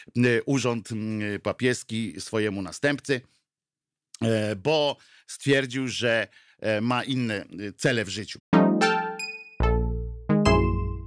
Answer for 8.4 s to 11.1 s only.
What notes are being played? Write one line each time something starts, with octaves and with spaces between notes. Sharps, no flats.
F3 G3 A3 C#4 D#4
A4 G5 A5 F6
D#7
A#1 A4
D#3 G#3
A#1 F#2 E4 G#4 C6 E7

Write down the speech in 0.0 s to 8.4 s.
urząd papieski swojemu następcy. e, bo stwierdził, że e, ma inne e, cele w życiu